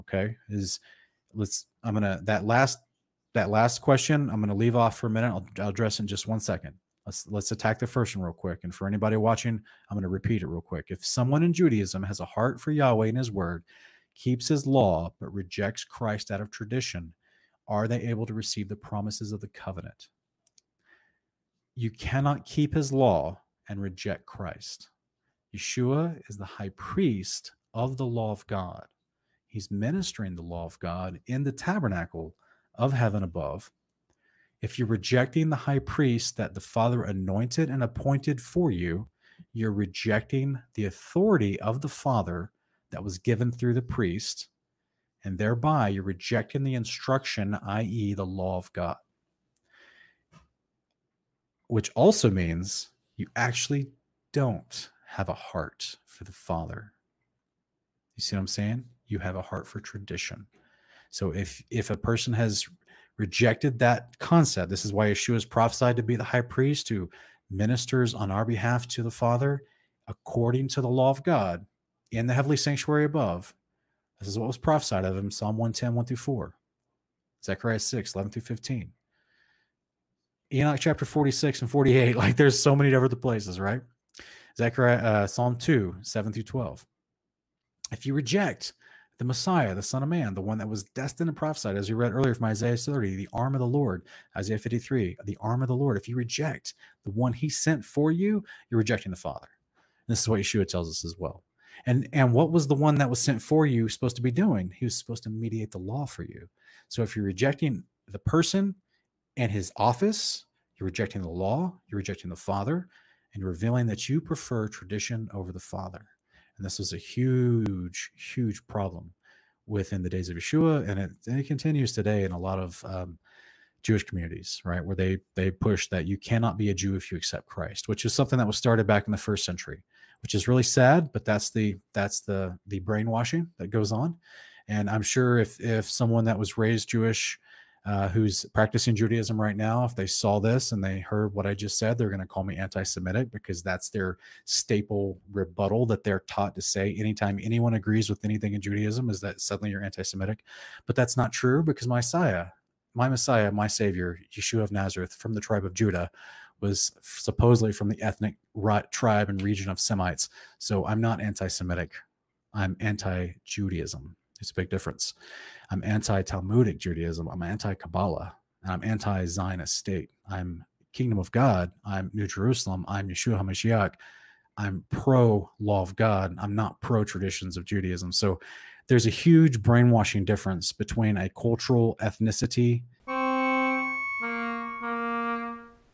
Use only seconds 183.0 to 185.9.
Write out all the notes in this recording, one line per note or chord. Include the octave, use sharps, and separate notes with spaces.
C4 C#6
A#3
A#3